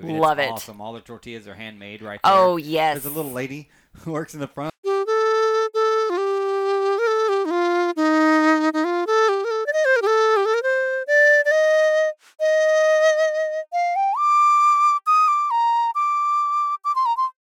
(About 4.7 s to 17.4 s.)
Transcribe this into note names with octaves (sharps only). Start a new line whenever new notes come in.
G4
A4
A4
F4
G4
A#4
A4
G4
D#4
F4
D#4
D#4
F4
A4
G4
A#4
A4
D5
D#5
C5
A#4
G4
A4
G4
A4
A#4
C5
D5
D5
D#5
D#5
F5
G5
D6
D#6
D6
A#5
D6
D6
C6
A#5
C6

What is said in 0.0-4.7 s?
Love it's it. Awesome. All the tortillas are handmade right oh, there. Oh, yes. There's a little lady who works in the front.